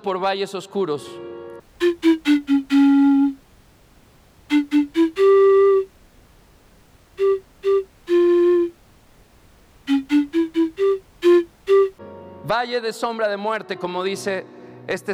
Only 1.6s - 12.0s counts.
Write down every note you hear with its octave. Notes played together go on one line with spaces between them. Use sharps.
F4
E4
D4
C#4
C#4
D4
D4
E4
G4
G4
G4
F4
C#4
D4
E4
E4
G4
F4
G4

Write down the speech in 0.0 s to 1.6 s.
por valles oscuros,